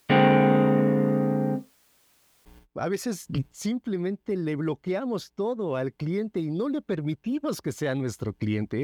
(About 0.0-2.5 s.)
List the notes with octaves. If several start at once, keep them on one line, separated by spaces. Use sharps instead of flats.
D3 G#3 A#3 C4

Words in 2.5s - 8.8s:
a veces simplemente le bloqueamos todo al cliente y no le permitimos que sea nuestro cliente.